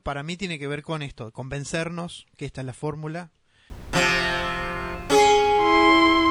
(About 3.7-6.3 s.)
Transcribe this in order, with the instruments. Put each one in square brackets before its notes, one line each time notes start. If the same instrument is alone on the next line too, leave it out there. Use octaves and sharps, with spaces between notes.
[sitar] C3 F3
C#4 G#4
[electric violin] E4 C6